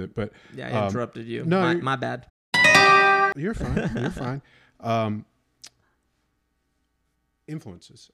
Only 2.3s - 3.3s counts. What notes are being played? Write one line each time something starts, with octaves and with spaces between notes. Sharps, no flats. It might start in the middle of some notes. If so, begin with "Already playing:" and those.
B5
D#5
G4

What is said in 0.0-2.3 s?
it. But Yeah, I um, interrupted you. no, my, my bad.